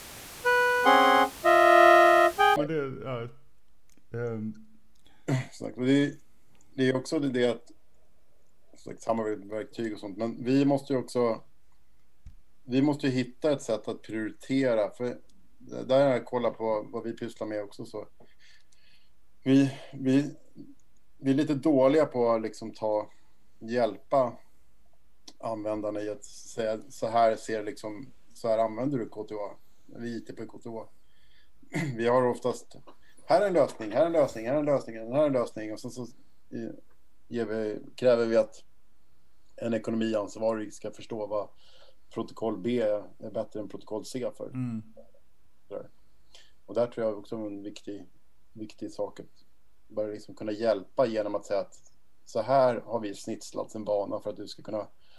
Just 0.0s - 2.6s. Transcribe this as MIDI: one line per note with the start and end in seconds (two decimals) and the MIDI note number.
0.45 0.85 71
0.85 1.23 60
0.85 1.23 61
0.85 1.23 68
0.85 1.23 78
0.85 1.23 84
1.44 2.26 65
1.44 2.26 75
1.44 2.26 76
2.39 2.53 68
2.39 2.53 79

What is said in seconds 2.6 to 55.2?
men det... Ja. Um. Det, är, det är också det att samarbetsverktyg och sånt, men vi måste ju också vi måste ju hitta ett sätt att prioritera. För där har jag kollat på vad vi pysslar med också. Så vi, vi, vi är lite dåliga på att liksom ta, hjälpa användarna i att säga så här ser liksom, så här använder du KTH. Vi IT på KTA. Vi har oftast, här är en lösning, här är en lösning, här är en lösning, här är en lösning och sen så ger vi, kräver vi att en ekonomiansvarig ska förstå vad protokoll B är bättre än protokoll C för. Mm. Och där tror jag också är en viktig, viktig sak att börja liksom kunna hjälpa genom att säga att så här har vi snitslat en bana för att du ska kunna